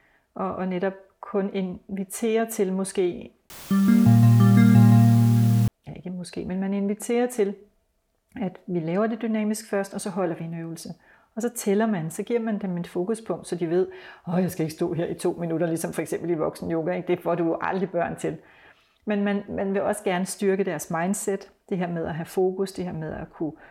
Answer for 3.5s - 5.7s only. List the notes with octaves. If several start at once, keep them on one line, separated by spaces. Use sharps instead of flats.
G3
A#3
A#2
A#2
G3
A#3
A#2
A#2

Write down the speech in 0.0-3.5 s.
Og, og netop kun inviterer til måske,